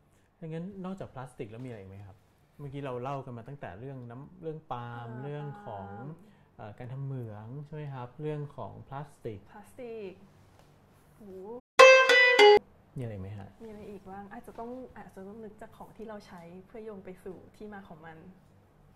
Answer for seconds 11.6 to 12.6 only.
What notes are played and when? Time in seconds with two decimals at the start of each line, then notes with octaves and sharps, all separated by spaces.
11.79 C5
12.09 B4
12.39 G#4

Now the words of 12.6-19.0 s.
มีอะไรไหมฮะ มีอะไรอีกบ้างอาจจะต้องอาจจะต้องนึกจากของที่เราใช้เพื่อโยงไปสู่ที่มาของมัน